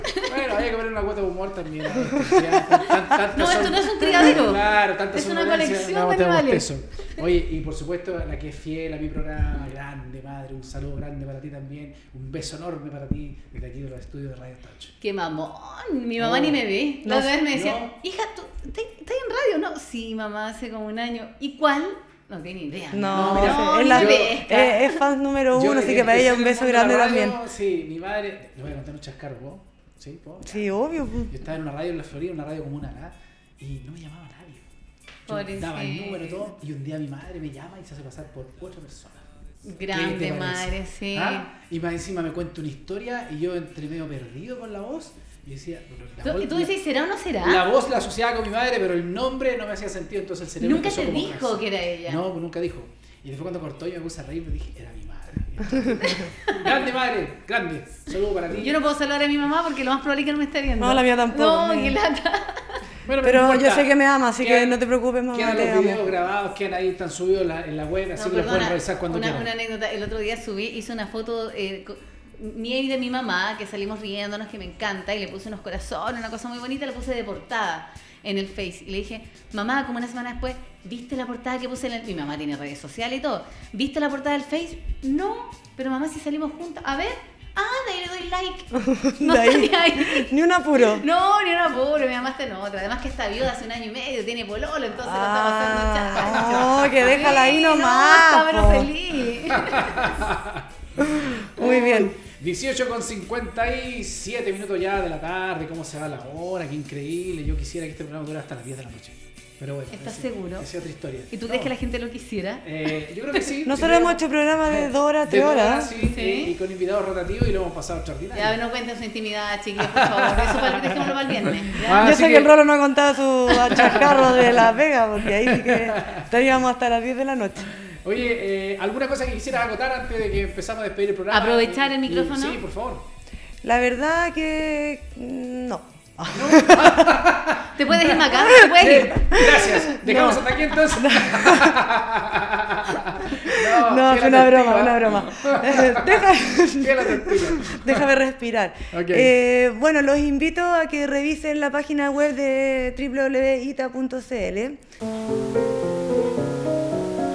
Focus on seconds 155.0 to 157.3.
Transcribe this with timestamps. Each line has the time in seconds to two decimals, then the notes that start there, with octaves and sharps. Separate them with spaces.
155.01 A3
155.28 C3 A4
155.55 C4 A#4
155.83 F3
156.09 B3 B4
156.17 A#4
156.25 B4
156.37 C#3 D5
156.65 D#4 D#5
156.91 F#3 E5
157.18 C#4 F5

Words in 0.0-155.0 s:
bueno, hay que poner una cuota de humor también. ¿no? No, esto no es un criadero. Claro, tantas Es una colección no, de tenemos animales. peso. Oye, y por supuesto, la que es fiel a mi programa, grande madre, un saludo grande para ti también, un beso enorme para ti desde aquí de los estudios de Radio Touch. Qué mamón. Mi mamá No. ni me ve. La No, otra vez me decía, no. hija, ¿tú estás en radio? No, sí, mamá, hace como un año. ¿Y cuál? No tiene idea. No, mira, es, la- yo- pesca. es- es fan número uno, así que para ella un beso grande radio, también. Sí, mi madre. Le voy a contar un chascarro, ¿puedo? ¿Sí? ¿Puedo? Sí, obvio. pues. Yo estaba en una radio en la Florida, una radio común acá, y no me llamaba nadie. Yo Pobrecito. daba el número y todo, y un día mi madre me llama y se hace pasar por otra persona. ¿Qué Grande madre, sí. ¿Ah? Y más encima me cuenta una historia y yo entre medio perdido con la voz, y decía. la ¿Tú, voz- y tú dices, ¿será o no será? La voz la asociaba con mi madre, pero el nombre no me hacía sentido, entonces el cerebro Nunca te dijo que era ella. No, pues nunca dijo. Y después cuando cortó yo me puse a reír y dije, era mi madre. grande madre, grande. Saludo para ti. Yo no puedo saludar a mi mamá porque lo más probable es que no me esté viendo. No, la mía tampoco, No, me- qué lata. Bueno, Pero no yo sé que me ama, así que no te preocupes, mamá, Quedan te los amo. videos grabados, quedan ahí, están subidos en la, en la web, así No, que los pueden revisar cuando una, quieran. una anécdota. El otro día subí, hice una foto eh, co- mía y de mi mamá, que salimos riéndonos, que me encanta, y le puse unos corazones, una cosa muy bonita, la puse de portada en el Face. Y le dije, mamá, como una semana después, ¿viste la portada que puse en el... Mi mamá tiene redes sociales y todo. ¿Viste la portada del Face? No, pero mamá, si salimos juntas. A ver. Ah, de ahí le doy like. No ahí. ahí. Ni un apuro. No, ni una pobre, mi mamá está en otra. Además que está viuda hace un año y medio, tiene pololo, entonces no está pasando. Ah, no, que déjala ahí nomás, No, está feliz. Muy bien. 18 con 57 minutos ya de la tarde, cómo se va la hora, qué increíble. Yo quisiera que este programa durara hasta las 10 de la noche. Pero bueno, ¿Estás esa- seguro? esa es otra historia. ¿Y tú No, crees que la gente lo quisiera? eh, yo creo que sí. Nosotros Sí, hemos hecho programas de dos horas, tres horas. sí, Sí. Y, y con invitados rotativos y lo hemos pasado extraordinario. Ya, no cuenten su intimidad, chiquillos, por favor. Eso para, dejémoslo para el viernes. Ah, Yo sé que que- el Rolo no ha contado su chascarro de La Vega, porque ahí sí que estaríamos hasta las 10 de la noche. Oye, eh, ¿alguna cosa que quisieras acotar antes de que empezamos a despedir el programa? Aprovechar el y- micrófono. sí, por favor. La verdad que mm, no. Te puedes ir, Maca, te puedes ir. Gracias. Dejamos hasta aquí entonces. no, No, es una broma, una broma. Deja, déjame respirar. Ok. Eh, bueno, los invito a que revisen la página web de www.ita.cl.